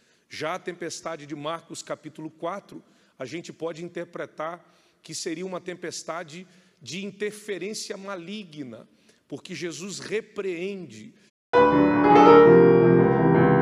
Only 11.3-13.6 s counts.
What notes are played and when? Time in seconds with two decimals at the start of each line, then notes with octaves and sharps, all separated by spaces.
11.53 D2 B4
11.72 D3 F#3
11.91 D2
12.04 G#4
12.09 D3 F#3
12.15 A4
12.26 D2 A#4
12.45 C3 F3
12.62 D2
12.81 C3 F3
12.99 C#2
13.17 C3 E3
13.34 C#2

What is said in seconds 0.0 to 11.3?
Já a tempestade de Marcos, capítulo 4, a gente pode interpretar que seria uma tempestade de interferência maligna, porque Jesus repreende